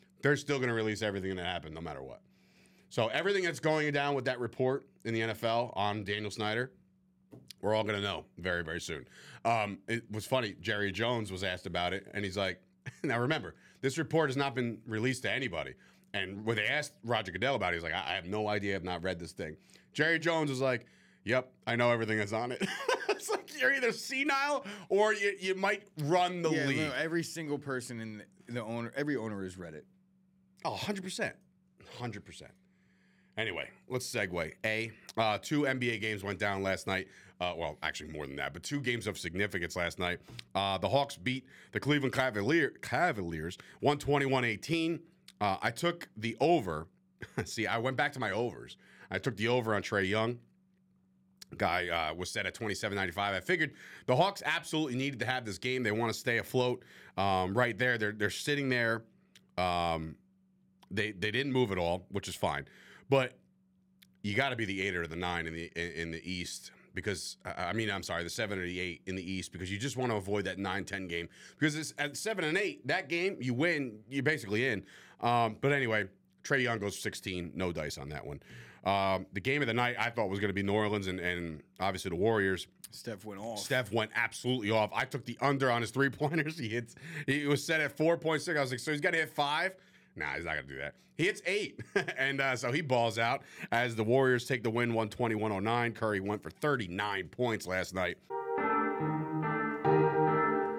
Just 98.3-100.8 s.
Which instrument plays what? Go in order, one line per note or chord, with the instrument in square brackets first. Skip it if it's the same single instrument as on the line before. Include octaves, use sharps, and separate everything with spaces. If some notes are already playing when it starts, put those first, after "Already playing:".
Already playing: [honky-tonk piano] G4 A#4
[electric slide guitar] A3 D4
D#3
A3 D4
[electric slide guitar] D#3 [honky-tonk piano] G4 A#4
[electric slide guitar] A3 D4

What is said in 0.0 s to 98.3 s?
They're still going to release everything that happened, no matter what. So everything that's going down with that report in the NFL on Daniel Snyder, we're all going to know very very soon. Um, it was funny. Jerry Jones was asked about it, and he's like, "Now remember, this report has not been released to anybody." And when they asked Roger Goodell about it, he's like, "I, I have no idea. I've not read this thing." Jerry Jones was like, "Yep, I know everything that's on it." it's like you're either senile or you, you might run the Yeah, league. no, every single person in the owner, every owner has read it. Oh, 100%. 100%. Anyway, let's segue. A, uh, two NBA games went down last night. Uh, well, actually more than that, but two games of significance last night. Uh, the Hawks beat the Cleveland Cavalier, Cavaliers 121-18. Uh, I took the over. See, I went back to my overs. I took the over on Trae Young. Guy uh, was set at 27.95. I figured the Hawks absolutely needed to have this game. They want to stay afloat. Um, right there, they're they're sitting there. Um, they they didn't move at all, which is fine. But you got to be the eight or the nine in the in, in the East because I mean I'm sorry, the seven or the eight in the East because you just want to avoid that 9-10 game because it's at seven and eight that game you win you're basically in. Um, but anyway, Trae Young goes 16, no dice on that one. Um, the game of the night I thought was going to be New Orleans and, and obviously the Warriors. Steph went off. Steph went absolutely off. I took the under on his three pointers. He hits. He was set at four point six. I was like, so he's got to hit five. Nah, he's not gonna do that. He hits eight, and uh, so he balls out as the Warriors take the win, 120-109. Curry went for 39 points last night.